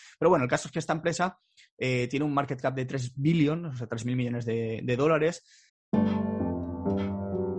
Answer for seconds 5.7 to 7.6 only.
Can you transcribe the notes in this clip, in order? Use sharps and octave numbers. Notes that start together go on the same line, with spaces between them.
G1 G3 A3
F2
G2
F#3